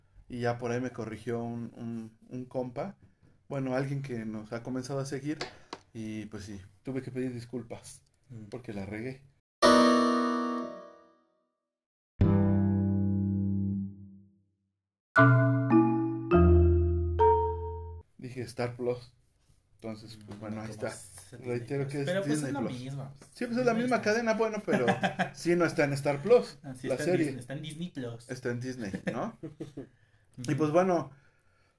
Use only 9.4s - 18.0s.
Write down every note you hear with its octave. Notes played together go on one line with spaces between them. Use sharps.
B3 D#4 E4 F#4 A#4 D5
G2 E3
B2 C#4 E5 D6 F6 F#6
A#3 E4
E2 F3 F4
A4 A#5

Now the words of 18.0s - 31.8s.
dije Star Plus, entonces pues bueno, ahí está. es Disney Reitero Plus. que es Pero pues Disney es Plus. mismo. Sí, pues es la misma cadena, bueno, pero sí no está en Star Plus, Ah, sí, la está en serie Disney- está en Disney Plus. está en Disney, ¿no? Y pues bueno,